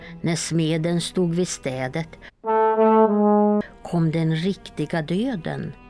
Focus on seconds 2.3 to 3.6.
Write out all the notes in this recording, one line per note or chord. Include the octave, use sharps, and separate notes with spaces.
A3
A3
G#3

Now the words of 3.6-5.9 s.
kom den riktiga döden,